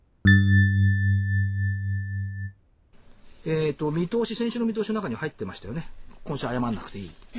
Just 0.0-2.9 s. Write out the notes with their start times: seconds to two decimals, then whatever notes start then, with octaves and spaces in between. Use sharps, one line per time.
0.25 G2 A6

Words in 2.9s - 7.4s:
えっ、と、見通し、先週の見通しの中に入ってましたよね。今週謝んなくていい。